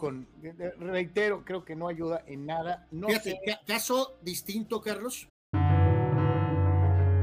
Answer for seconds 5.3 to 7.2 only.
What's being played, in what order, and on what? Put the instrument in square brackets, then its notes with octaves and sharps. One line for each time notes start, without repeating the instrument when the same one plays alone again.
[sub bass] F#2 [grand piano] D3
[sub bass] F#2 [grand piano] E3
[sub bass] A2 [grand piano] F#3
[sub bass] B2
[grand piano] E3
[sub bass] G2 [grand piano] D3
[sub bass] A2
[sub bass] G2 [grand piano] E3
[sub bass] F#2 [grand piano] D3
[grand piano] D3
C#3
C#3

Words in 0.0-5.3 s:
con, reitero, creo que no ayuda en nada. No caso distinto, Carlos,